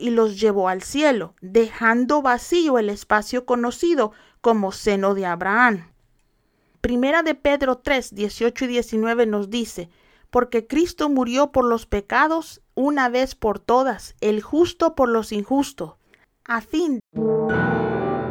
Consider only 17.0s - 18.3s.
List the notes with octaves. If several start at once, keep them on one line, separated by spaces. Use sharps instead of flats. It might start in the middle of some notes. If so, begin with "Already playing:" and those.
D#3 A3
B1 E2 B2 E3 F#6
G1 D2 G4